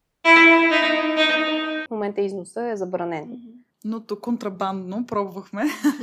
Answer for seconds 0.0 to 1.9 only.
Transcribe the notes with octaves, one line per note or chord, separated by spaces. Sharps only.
E4
D#4
D#4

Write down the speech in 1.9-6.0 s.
В момента износа е забранен. Но то контрабандно пробвахме.